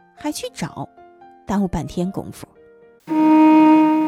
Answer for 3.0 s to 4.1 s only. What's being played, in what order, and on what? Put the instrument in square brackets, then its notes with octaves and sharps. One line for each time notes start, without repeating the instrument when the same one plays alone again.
[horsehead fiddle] D#4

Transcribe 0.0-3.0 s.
还去找，耽误半天功夫。